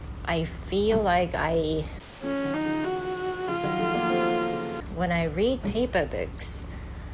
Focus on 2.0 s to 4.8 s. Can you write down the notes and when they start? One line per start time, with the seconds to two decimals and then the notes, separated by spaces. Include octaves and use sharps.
2.23 F3 A3 C#4
2.44 D#3 F#3
2.54 D#4
2.64 C#3 F3
2.85 F#4
3.47 C#3 F3 F4
3.64 D#3 F#3
3.79 F3 A3
3.94 F#3 A#3
4.10 A3 C4
4.31 A3 C4
4.52 C#3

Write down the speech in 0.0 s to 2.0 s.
I feel like I